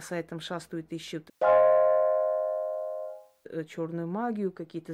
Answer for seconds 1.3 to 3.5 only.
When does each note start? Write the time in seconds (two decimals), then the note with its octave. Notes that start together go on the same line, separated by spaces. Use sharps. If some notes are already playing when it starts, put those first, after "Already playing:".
1.41 C5 D#5 F5 G#5 C6 F6